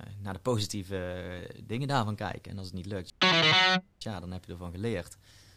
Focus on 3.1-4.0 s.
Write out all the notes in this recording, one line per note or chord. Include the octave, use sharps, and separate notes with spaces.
F#3
E3
D#3
F#3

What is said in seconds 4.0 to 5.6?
ja, dan heb je ervan geleerd.